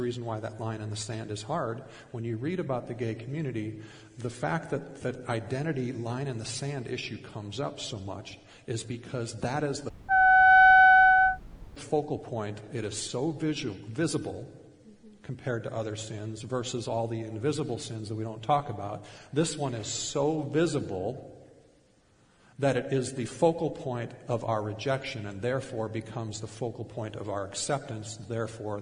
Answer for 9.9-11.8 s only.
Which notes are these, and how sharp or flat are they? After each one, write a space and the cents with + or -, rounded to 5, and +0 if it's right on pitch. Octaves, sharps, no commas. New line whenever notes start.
F#5 +30